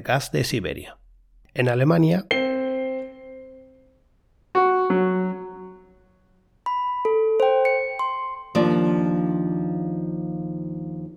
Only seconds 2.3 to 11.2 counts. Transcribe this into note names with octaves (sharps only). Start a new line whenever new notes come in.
C4 C7 G7
F#4
F#3
B5
A4
C5 G5
C#7
C6
D#2 F3 D4 D5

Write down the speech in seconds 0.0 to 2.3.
gas de Siberia. En Alemania,